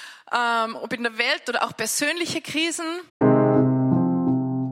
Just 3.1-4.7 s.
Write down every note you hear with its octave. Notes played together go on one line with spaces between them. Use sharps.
C3 D#3 G#3 C4
C3
F3 C4
C3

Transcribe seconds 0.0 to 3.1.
ähm, ob in der Welt oder auch persönliche Krisen.